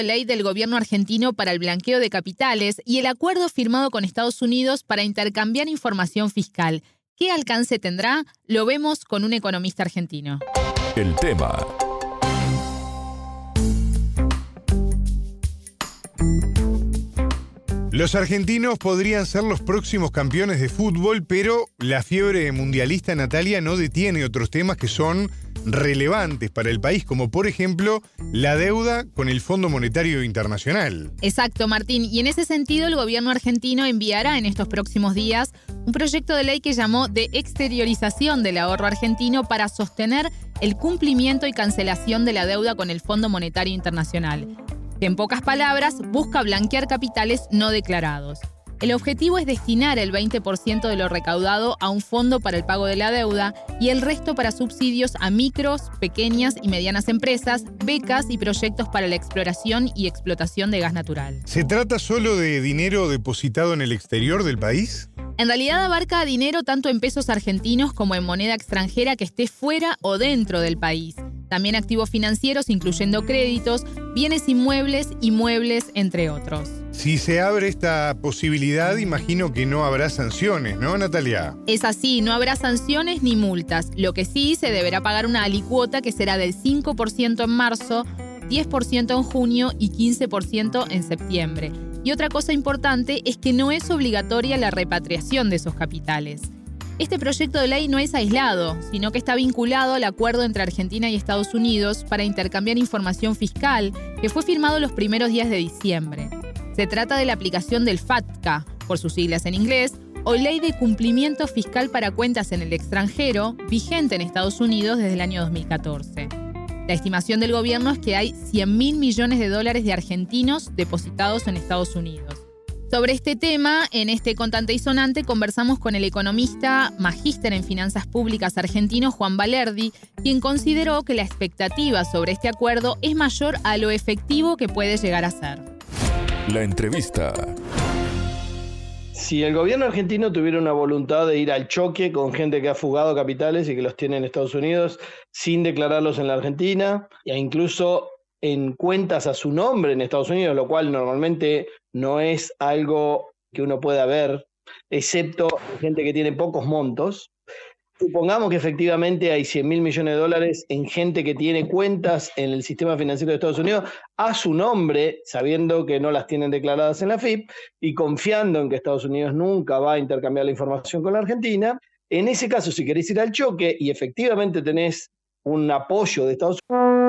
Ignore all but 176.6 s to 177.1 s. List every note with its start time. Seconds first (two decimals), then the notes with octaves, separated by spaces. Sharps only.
176.71 B3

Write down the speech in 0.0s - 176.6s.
de ley del gobierno argentino para el blanqueo de capitales y el acuerdo firmado con Estados Unidos para intercambiar información fiscal. ¿Qué alcance tendrá? Lo vemos con un economista argentino. El tema. Los argentinos podrían ser los próximos campeones de fútbol, pero la fiebre mundialista Natalia no detiene otros temas que son relevantes para el país, como por ejemplo la deuda con el Fondo Monetario Internacional. Exacto, Martín. Y en ese sentido, el gobierno argentino enviará en estos próximos días un proyecto de ley que llamó de exteriorización del ahorro argentino para sostener el cumplimiento y cancelación de la deuda con el Fondo Monetario Internacional que en pocas palabras busca blanquear capitales no declarados. El objetivo es destinar el 20% de lo recaudado a un fondo para el pago de la deuda y el resto para subsidios a micros, pequeñas y medianas empresas, becas y proyectos para la exploración y explotación de gas natural. ¿Se trata solo de dinero depositado en el exterior del país? En realidad abarca dinero tanto en pesos argentinos como en moneda extranjera que esté fuera o dentro del país también activos financieros incluyendo créditos, bienes inmuebles y muebles, entre otros. Si se abre esta posibilidad, imagino que no habrá sanciones, ¿no, Natalia? Es así, no habrá sanciones ni multas. Lo que sí se deberá pagar una alicuota que será del 5% en marzo, 10% en junio y 15% en septiembre. Y otra cosa importante es que no es obligatoria la repatriación de esos capitales. Este proyecto de ley no es aislado, sino que está vinculado al acuerdo entre Argentina y Estados Unidos para intercambiar información fiscal, que fue firmado los primeros días de diciembre. Se trata de la aplicación del FATCA, por sus siglas en inglés, o Ley de Cumplimiento Fiscal para Cuentas en el Extranjero, vigente en Estados Unidos desde el año 2014. La estimación del gobierno es que hay 100 mil millones de dólares de argentinos depositados en Estados Unidos. Sobre este tema, en este contante y sonante, conversamos con el economista magíster en finanzas públicas argentino Juan Valerdi, quien consideró que la expectativa sobre este acuerdo es mayor a lo efectivo que puede llegar a ser. La entrevista. Si el gobierno argentino tuviera una voluntad de ir al choque con gente que ha fugado capitales y que los tiene en Estados Unidos sin declararlos en la Argentina, e incluso en cuentas a su nombre en Estados Unidos, lo cual normalmente no es algo que uno pueda ver, excepto gente que tiene pocos montos. Supongamos que efectivamente hay 100 mil millones de dólares en gente que tiene cuentas en el sistema financiero de Estados Unidos a su nombre, sabiendo que no las tienen declaradas en la FIP y confiando en que Estados Unidos nunca va a intercambiar la información con la Argentina. En ese caso, si querés ir al choque y efectivamente tenés un apoyo de Estados